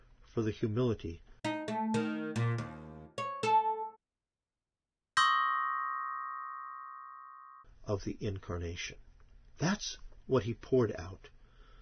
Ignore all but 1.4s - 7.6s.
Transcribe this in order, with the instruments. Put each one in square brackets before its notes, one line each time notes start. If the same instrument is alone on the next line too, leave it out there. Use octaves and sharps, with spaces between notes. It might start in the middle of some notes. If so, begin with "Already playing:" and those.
[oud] D#4
A3
D#3
A#2
D#2
C#5
A4
[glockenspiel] C6 C#6 D#6 E6 G6 A#6